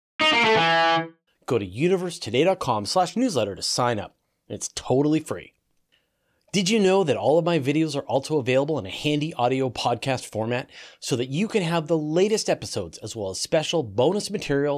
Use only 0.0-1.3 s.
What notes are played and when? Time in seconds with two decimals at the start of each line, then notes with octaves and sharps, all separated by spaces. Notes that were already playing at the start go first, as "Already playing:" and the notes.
0.21 D#4
0.33 A#3
0.45 A3
0.56 E3